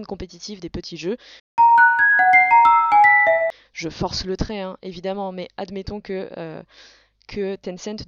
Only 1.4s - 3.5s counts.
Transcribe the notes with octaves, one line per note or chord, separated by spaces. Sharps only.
A#5
F#6
G#6
F#5
C7
A#5
E6
G#5
B6
E5